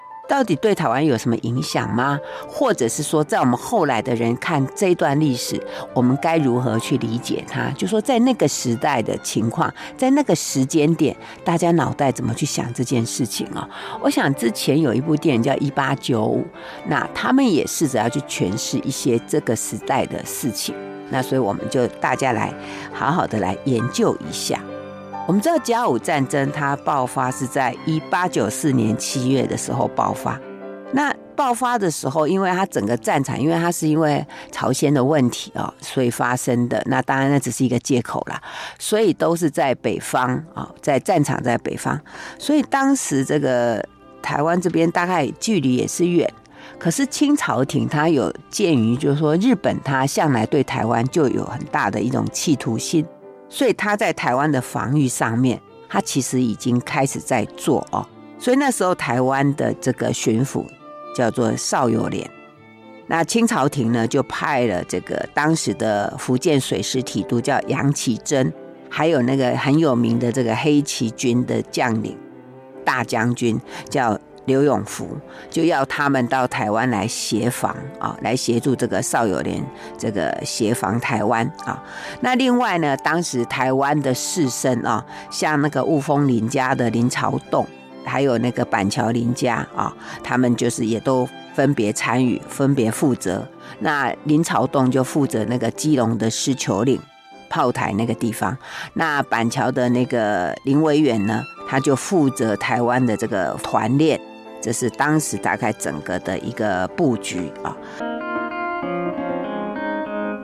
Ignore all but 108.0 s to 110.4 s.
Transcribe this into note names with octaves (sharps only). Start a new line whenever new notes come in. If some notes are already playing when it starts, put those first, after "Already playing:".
Already playing: A#3 C4 D#4
F4
D#4
F4
F3 C#4
D#4
F3 C#4
C4
G#3
C#4 D#4
G#3
C4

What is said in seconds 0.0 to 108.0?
到底对台湾有什么影响吗？或者是说，在我们后来的人看这一段历史，我们该如何去理解它？就说在那个时代的情况，在那个时间点，大家脑袋怎么去想这件事情啊？我想之前有一部电影叫《一八九五》，那他们也试着要去诠释一些这个时代的事情。那所以我们就大家来好好的来研究一下。我们知道甲午战争它爆发是在一八九四年七月的时候爆发。那爆发的时候，因为它整个战场，因为它是因为朝鲜的问题啊，所以发生的。那当然那只是一个借口啦，所以都是在北方啊，在战场在北方。所以当时这个台湾这边大概距离也是远，可是清朝廷它有鉴于，就是说日本它向来对台湾就有很大的一种企图心。所以他在台湾的防御上面，他其实已经开始在做哦。所以那时候台湾的这个巡抚叫做邵友莲，那清朝廷呢就派了这个当时的福建水师提督叫杨启珍，还有那个很有名的这个黑旗军的将领大将军叫。刘永福就要他们到台湾来协防啊，来协助这个邵友莲这个协防台湾啊。那另外呢，当时台湾的士绅啊，像那个雾峰林家的林朝栋，还有那个板桥林家啊，他们就是也都分别参与，分别负责。那林朝栋就负责那个基隆的狮球岭炮台那个地方，那板桥的那个林维远呢，他就负责台湾的这个团练。这是当时大概整个的一个布局啊。